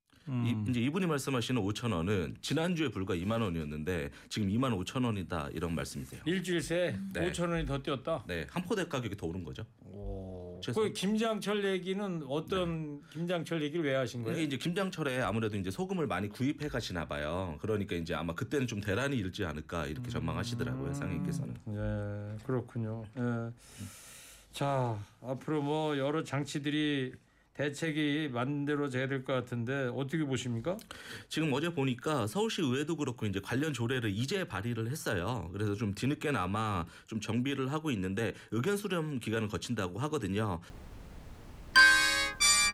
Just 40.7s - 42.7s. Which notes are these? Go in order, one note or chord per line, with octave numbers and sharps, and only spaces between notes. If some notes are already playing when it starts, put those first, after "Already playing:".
D#4 G#4 C#5 C6 G6
G#3 D6